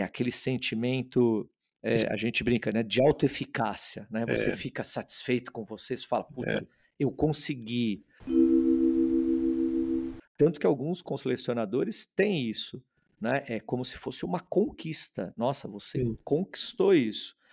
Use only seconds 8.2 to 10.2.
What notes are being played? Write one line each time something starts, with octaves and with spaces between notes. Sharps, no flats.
C4 E4 A#4